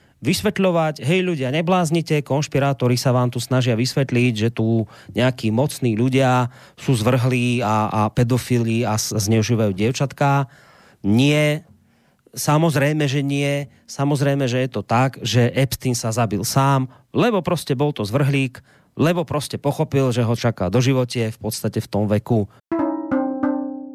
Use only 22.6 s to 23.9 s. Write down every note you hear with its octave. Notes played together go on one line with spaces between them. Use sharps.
E4
C#4 D#4
C4 D4
C4 D4